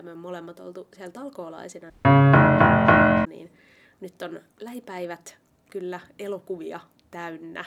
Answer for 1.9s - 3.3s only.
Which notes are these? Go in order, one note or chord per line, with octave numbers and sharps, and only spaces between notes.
C#3
F1
F1
F1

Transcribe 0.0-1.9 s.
me on molemmat oltu siellä talkoolaisina,